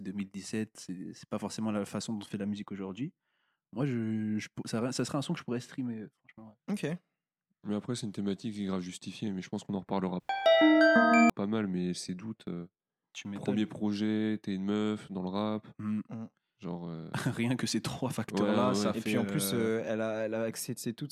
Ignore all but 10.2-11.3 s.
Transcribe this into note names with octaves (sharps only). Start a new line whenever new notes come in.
G5
E5
D#4
G6
A#3
D7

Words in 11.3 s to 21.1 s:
pas mal, mais ces doutes. euh, Tu premier projet, t'es une meuf dans le rap, Mm. Genre. euh, Rien que ces trois facteurs-là, Ouais, ouais, ça ouais. Et fait, puis en euh, plus, euh, elle, a, elle a axé tu sais, toutes